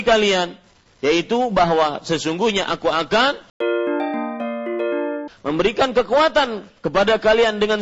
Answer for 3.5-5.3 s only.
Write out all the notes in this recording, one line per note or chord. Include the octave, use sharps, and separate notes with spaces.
F4 A#4 D5
D4
D#5 G5
A#3
A#3 D5 F5
F4
A#4 D5
D4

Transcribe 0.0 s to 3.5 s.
kalian yaitu bahwa sesungguhnya aku akan